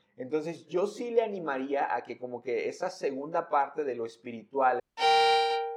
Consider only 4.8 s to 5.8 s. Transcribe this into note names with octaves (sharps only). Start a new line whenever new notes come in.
A#4 G5